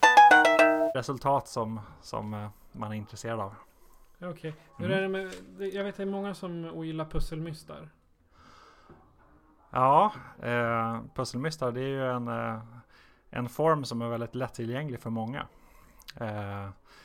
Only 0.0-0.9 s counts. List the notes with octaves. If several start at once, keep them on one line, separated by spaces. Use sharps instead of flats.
B3 A5
G#5
D#3 F#5
E5
D#3 E5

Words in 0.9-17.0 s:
resultat som, som eh, man är intresserad av. Okej. Hur Mm. är det med... Jag vet att det är många som ogillar pusselmystar. Ja, eh, pusselmystar det är ju en, eh, en form som är väldigt lättillgänglig för många. Eh,